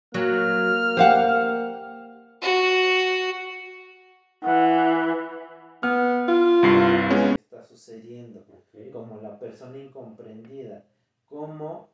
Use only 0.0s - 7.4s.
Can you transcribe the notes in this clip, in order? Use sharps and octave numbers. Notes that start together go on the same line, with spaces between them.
F#3 A#3 F6
G4 C5 F5 F#5
F#4
E3 F#5
B3 F6
F4
C2 G2 C7
G#3 B3 C#4